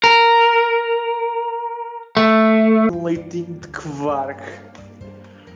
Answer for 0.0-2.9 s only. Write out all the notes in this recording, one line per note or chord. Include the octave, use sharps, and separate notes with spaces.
A#4
A3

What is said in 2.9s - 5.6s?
um leitinho de Kvark.